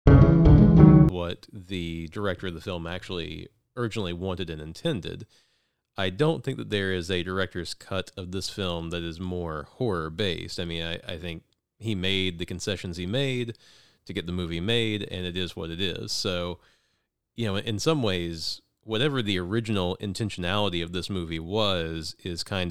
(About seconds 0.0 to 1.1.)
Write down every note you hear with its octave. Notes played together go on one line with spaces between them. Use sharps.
F#1 C2 C#3
E3
F#1 B1 E2 D3
E3 G#3
C#2 D#3 E3 F#3